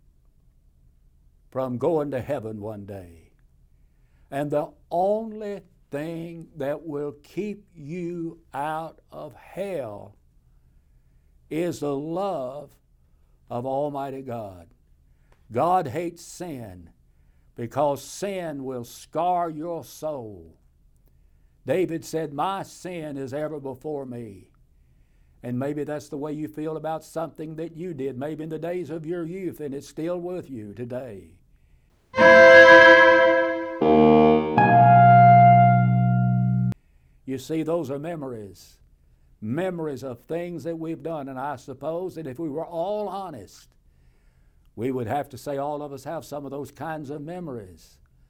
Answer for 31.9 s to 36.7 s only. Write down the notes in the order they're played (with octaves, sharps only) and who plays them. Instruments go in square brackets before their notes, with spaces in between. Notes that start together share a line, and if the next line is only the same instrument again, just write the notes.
[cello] E4 C5
[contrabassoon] D#2
[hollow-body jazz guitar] B1 G#5 [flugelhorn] F5